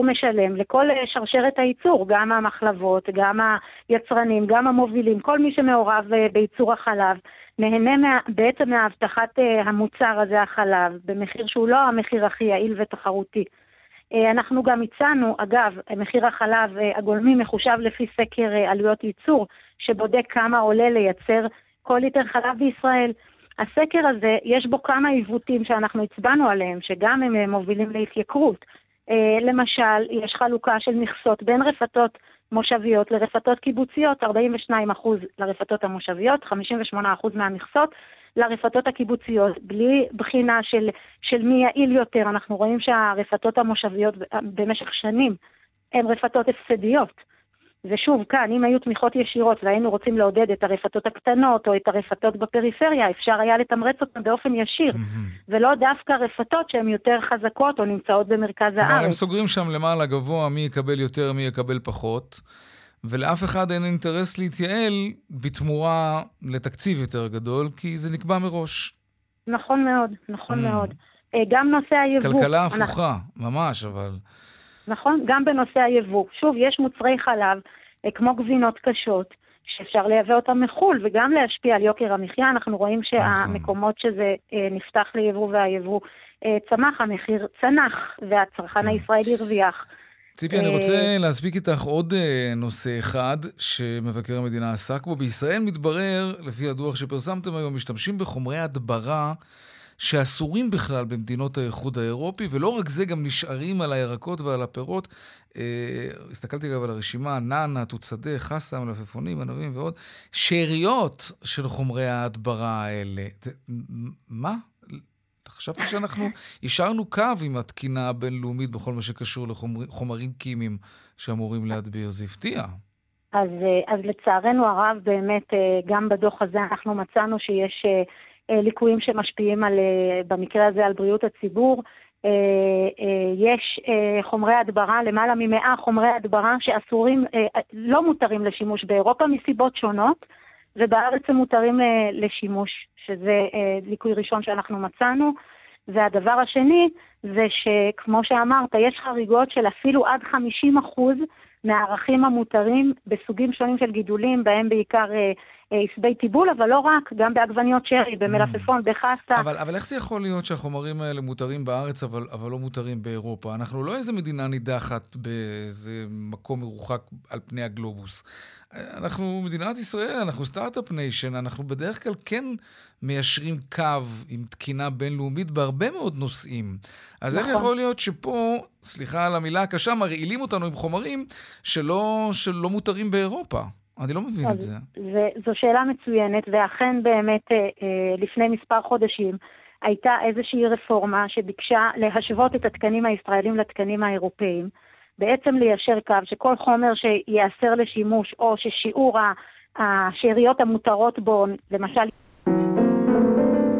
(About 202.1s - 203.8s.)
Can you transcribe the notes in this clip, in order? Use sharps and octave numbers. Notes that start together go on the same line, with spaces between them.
E3 F#3
A#3 C4
A3 B3
A#3
A3 B3
C4 D4
C4 D4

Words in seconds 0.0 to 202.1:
משלם לכל אה, שרשרת הייצור, גם המחלבות, גם היצרנים, גם המובילים, כל מי שמעורב אה, בייצור החלב, נהנה מה, בעצם מהבטחת אה, המוצר הזה, החלב, במחיר שהוא לא המחיר הכי יעיל ותחרותי. אה, אנחנו גם הצענו, אגב, מחיר החלב אה, הגולמי מחושב לפי סקר אה, עלויות ייצור, שבודק כמה עולה לייצר כל ליטר חלב בישראל. הסקר הזה, יש בו כמה עיוותים שאנחנו הצבענו עליהם, שגם הם מובילים להתייקרות. למשל, יש חלוקה של מכסות בין רפתות מושביות לרפתות קיבוציות, 42% לרפתות המושביות, 58% מהמכסות לרפתות הקיבוציות, בלי בחינה של, של מי יעיל יותר. אנחנו רואים שהרפתות המושביות במשך שנים הן רפתות הפסדיות. ושוב, כאן, אם היו תמיכות ישירות והיינו רוצים לעודד את הרפתות הקטנות או את הרפתות בפריפריה, אפשר היה לתמרץ אותן באופן ישיר, ולא דווקא רפתות שהן יותר חזקות או נמצאות במרכז כלומר, הארץ. הם סוגרים שם למעלה גבוה מי יקבל יותר, מי יקבל פחות, ולאף אחד אין אינטרס להתייעל בתמורה לתקציב יותר גדול, כי זה נקבע מראש. נכון מאוד, נכון מאוד. אה, גם נושא היבוא. כלכלה אנחנו- הפוכה, ממש, אבל... נכון, גם בנושא היבוא. שוב, יש מוצרי חלב, אה, כמו גבינות קשות, שאפשר לייבא אותם מחו"ל וגם להשפיע על יוקר המחיה. אנחנו רואים שהמקומות שזה אה, נפתח ליבוא והיבוא צמח, המחיר צנח, והצרכן הישראלי הרוויח. ציפי, אני אה, רוצה להספיק איתך עוד אה, נושא אחד שמבקר המדינה עסק בו. בישראל מתברר, לפי הדוח שפרסמתם היום, משתמשים בחומרי הדברה שאסורים בכלל במדינות האיחוד האירופי, ולא רק זה, גם נשארים על הירקות ועל הפירות. אה, הסתכלתי אגב על הרשימה, נאנה, תוצדה, חסה, מלפפונים, ענבים ועוד. שאריות של חומרי ההדברה האלה. מה? חשבתי שאנחנו השארנו קו עם התקינה הבינלאומית בכל מה שקשור לחומרים כימיים שאמורים להדביר. זה הפתיע. אז, אה, אז לצערנו הרב, באמת, אה, גם בדוח הזה אנחנו מצאנו שיש אה, ליקויים שמשפיעים על, במקרה הזה על בריאות הציבור. יש חומרי הדברה, למעלה ממאה חומרי הדברה שאסורים, לא מותרים לשימוש באירופה מסיבות שונות, ובארץ הם מותרים לשימוש, שזה אה, ליקוי ראשון שאנחנו מצאנו. והדבר השני זה שכמו שאמרת, יש חריגות של אפילו עד 50 אחוז מהערכים המותרים בסוגים שונים של גידולים, בהם בעיקר אה, עשבי טיבול, אבל לא רק, גם בעגבניות שרי, במלפפון, בחסה. אבל, אבל איך זה יכול להיות שהחומרים האלה מותרים בארץ, אבל, אבל לא מותרים באירופה? אנחנו לא איזה מדינה נידחת באיזה מקום מרוחק על פני הגלובוס. אנחנו מדינת ישראל, אנחנו Start-Up Nation, אנחנו בדרך כלל כן מיישרים קו עם תקינה בינלאומית בהרבה מאוד נושאים. אז איך נכון. יכול להיות שפה, סליחה על המילה הקשה, מרעילים אותנו עם חומרים שלא, שלא מותרים באירופה? אני לא מבין את זה. ו- זו שאלה מצוינת, ואכן באמת אה, אה, לפני מספר חודשים הייתה איזושהי רפורמה שביקשה להשוות את התקנים הישראלים לתקנים האירופאיים. בעצם ליישר קו שכל חומר שייאסר לשימוש או ששיעור השאריות המותרות בו למשל